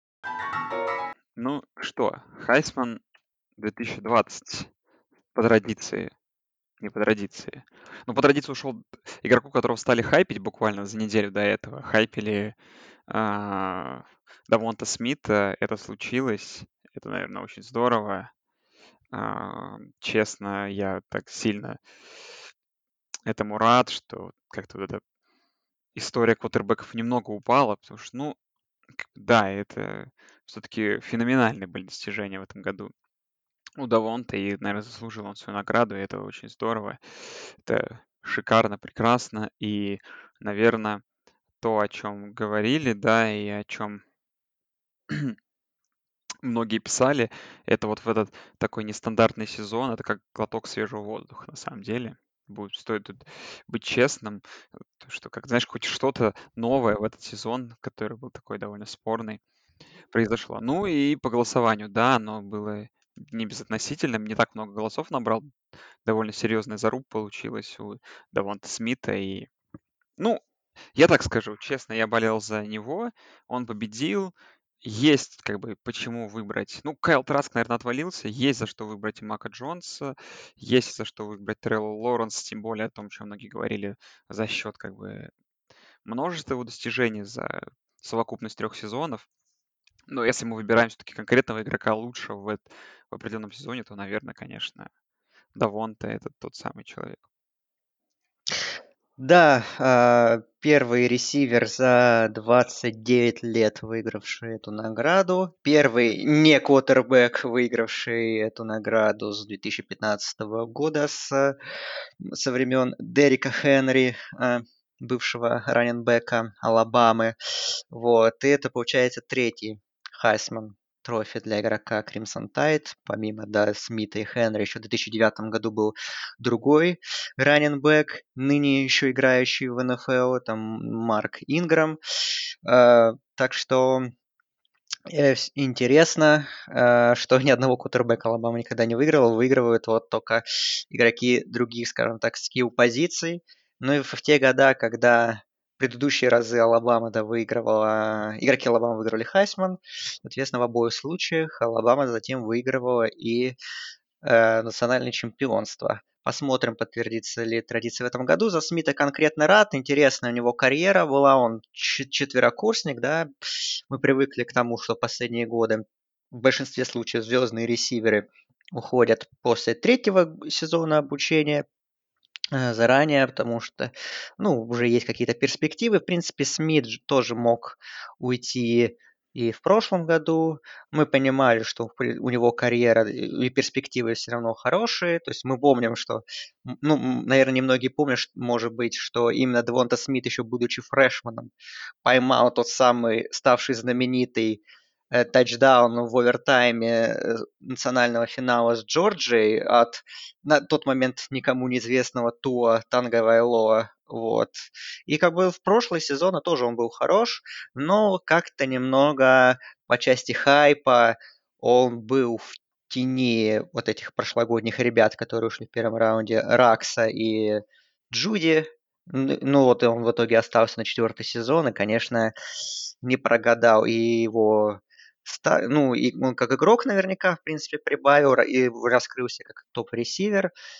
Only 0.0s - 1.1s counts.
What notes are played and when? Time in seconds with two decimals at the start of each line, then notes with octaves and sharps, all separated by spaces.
0.24 A5 B5 G6
0.39 C#6 F#6 A6 A#6
0.53 A5 C#6 E6 F6 A#6
0.70 F4 A#4 C#5 D5 A#5
0.87 B5 D6 E6 A#6 B6 C#7
0.98 G#5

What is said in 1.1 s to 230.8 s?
ну что, Хайсман 2020 по традиции. Не по традиции. Ну, по традиции ушел игроку, которого стали хайпить буквально за неделю до этого. Хайпили а, Давонта Смита. Это случилось. Это, наверное, очень здорово. А, честно, я так сильно этому рад, что как-то вот это история квотербеков немного упала, потому что, ну, да, это все-таки феноменальные были достижения в этом году у Давонта, и, наверное, заслужил он свою награду, и это очень здорово. Это шикарно, прекрасно, и, наверное, то, о чем говорили, да, и о чем многие писали, это вот в этот такой нестандартный сезон, это как глоток свежего воздуха, на самом деле будет, стоит тут быть честным, что, как знаешь, хоть что-то новое в этот сезон, который был такой довольно спорный, произошло. Ну и по голосованию, да, оно было не безотносительным, не так много голосов набрал, довольно серьезная заруб получилась у Даванта Смита, и, ну, я так скажу, честно, я болел за него, он победил, есть как бы почему выбрать. Ну, Кайл Траск, наверное, отвалился. Есть за что выбрать и Мака Джонса. Есть за что выбрать Трелла Лоренс, тем более о том, чем многие говорили, за счет как бы множества его достижений за совокупность трех сезонов. Но если мы выбираем все-таки конкретного игрока лучшего в, в определенном сезоне, то, наверное, конечно, Давонта это тот самый человек. Да, а, первый ресивер за 29 лет, выигравший эту награду. Первый не квотербек, выигравший эту награду с 2015 года, с, со времен Дерека Хенри, а, бывшего раненбека Алабамы. Вот, и это, получается, третий Хайсман трофи для игрока Crimson Tide. Помимо да, Смита и Хенри, еще в 2009 году был другой раненбэк, ныне еще играющий в НФЛ, там Марк Инграм. Э, так что э, интересно, э, что ни одного кутербека Алабама никогда не выигрывал. Выигрывают вот только игроки других, скажем так, skill позиций. Ну и в те года, когда предыдущие разы Алабама да, выигрывала, игроки Алабама выиграли Хайсман, соответственно, в обоих случаях Алабама затем выигрывала и э, национальное чемпионство. Посмотрим, подтвердится ли традиция в этом году. За Смита конкретно рад. Интересная у него карьера была. Он четверокурсник, да. Мы привыкли к тому, что последние годы в большинстве случаев звездные ресиверы уходят после третьего сезона обучения заранее, потому что, ну, уже есть какие-то перспективы. В принципе, Смит тоже мог уйти и в прошлом году мы понимали, что у него карьера и перспективы все равно хорошие. То есть мы помним, что, ну, наверное, немногие помнят, может быть, что именно Девонта Смит, еще будучи фрешманом, поймал тот самый, ставший знаменитый э, тачдаун в овертайме э, национального финала с Джорджией от на тот момент никому неизвестного Туа Танга Вайлоа вот. И как бы в прошлый сезон тоже он был хорош, но как-то немного по части хайпа он был в тени вот этих прошлогодних ребят, которые ушли в первом раунде, Ракса и Джуди. Ну вот он в итоге остался на четвертый сезон и, конечно, не прогадал. И его ну, и он как игрок наверняка, в принципе, прибавил и раскрылся как топ-ресивер.